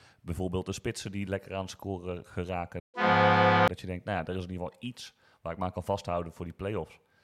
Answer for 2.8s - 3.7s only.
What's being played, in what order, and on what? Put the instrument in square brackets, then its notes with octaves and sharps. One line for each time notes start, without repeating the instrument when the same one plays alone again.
[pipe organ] G#2 F3 B3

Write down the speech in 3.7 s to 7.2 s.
Dat je denkt, nou ja, er is in ieder geval iets waar ik maar kan vasthouden voor die play-offs.